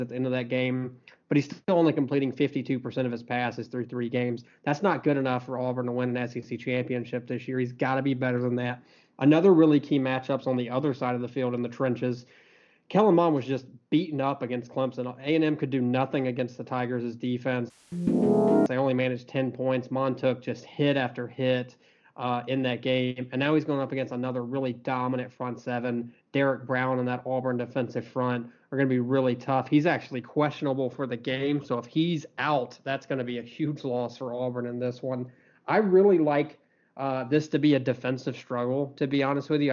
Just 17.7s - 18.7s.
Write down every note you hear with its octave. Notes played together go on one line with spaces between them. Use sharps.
F3
G#3 A3 B3 C4 D4 F4
C3 G#3 A3 F4 G#4
C#4 D#4 F#4 A#4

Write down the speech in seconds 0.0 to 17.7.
at the end of that game but he's still only completing 52% of his passes through three games. That's not good enough for Auburn to win an SEC championship this year. He's got to be better than that. Another really key matchups on the other side of the field in the trenches. Kellen Mond was just beaten up against Clemson. A&M could do nothing against the Tigers' defense.